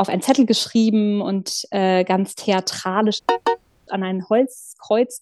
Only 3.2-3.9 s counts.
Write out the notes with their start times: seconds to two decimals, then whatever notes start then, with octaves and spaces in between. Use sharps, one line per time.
3.29 F#4 A#4
3.46 F#4 A#4